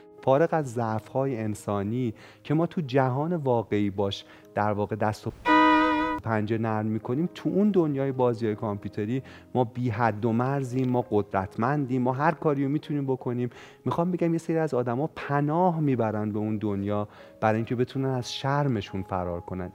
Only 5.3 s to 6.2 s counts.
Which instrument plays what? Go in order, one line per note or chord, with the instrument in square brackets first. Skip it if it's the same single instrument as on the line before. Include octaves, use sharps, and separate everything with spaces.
[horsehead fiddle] D#4 B4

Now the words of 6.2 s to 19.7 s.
پنجه نرم می‌کنیم تو اون دنیای بازی های کامپیوتری ما بی حد و مرزیم ما قدرتمندیم ما هر کاری رو می‌تونیم بکنیم. می‌خوام بگم یه سری از آدما پناه می‌برن به اون دنیا برای اینکه بتونن از شرمشون فرار کنن.